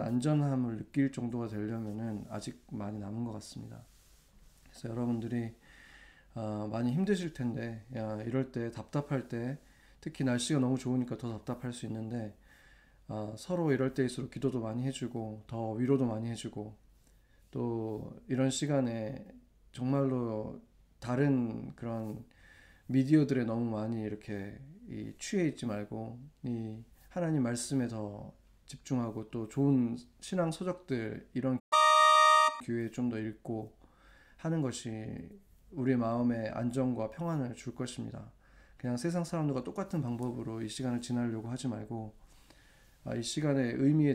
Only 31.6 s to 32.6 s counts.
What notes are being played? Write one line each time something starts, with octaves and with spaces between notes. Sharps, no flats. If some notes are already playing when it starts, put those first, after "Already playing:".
D#5 A#5 D6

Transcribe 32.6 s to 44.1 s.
기회에 좀더 읽고 하는 것이 우리의 마음에 안정과 평안을 줄 것입니다. 그냥 세상 사람들과 똑같은 방법으로 이 시간을 지나려고 하지 말고 아, 이 시간의 의미에